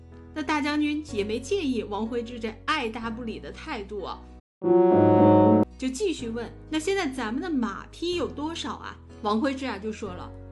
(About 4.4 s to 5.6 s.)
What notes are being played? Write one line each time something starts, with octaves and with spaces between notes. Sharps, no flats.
F3 F#3
G#2
G#2
A3